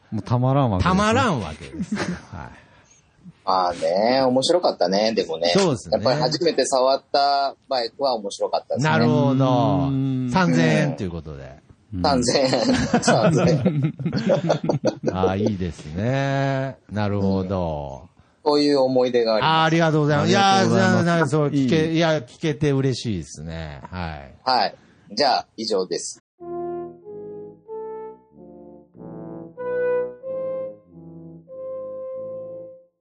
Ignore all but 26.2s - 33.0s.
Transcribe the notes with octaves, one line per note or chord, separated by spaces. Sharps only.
E2 B2 F4
G#1 G#2 E3 G#4
B1 B2 A4
D2 D3 F3
B1 A2 E3
B1 B2 B4
A1 G#2 E3 C5
F2 E3
G#1 G#2 F3 C5
A1 A2 F3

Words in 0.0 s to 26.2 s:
もうたまらんわけですねたまらんわけですよ。はい。まあね、面白かったね、でもね。そうですねやっぱり初めて触ったバイクは面白かったですね。なるほど。ん3000円ということで。3000円。3000円。ああ、いいですね。なるほど。こういう思い出がありああ、ありがとうございます。いやー、ありがとうございますじゃあなんかそう、聞け、いいいや、聞けて嬉しいですね。はい。はい。じゃあ、以上です。